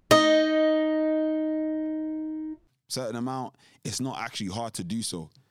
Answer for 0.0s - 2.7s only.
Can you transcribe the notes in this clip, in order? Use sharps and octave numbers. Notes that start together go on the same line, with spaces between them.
D#4 D#5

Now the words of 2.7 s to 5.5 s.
certain amount it's not actually hard to do so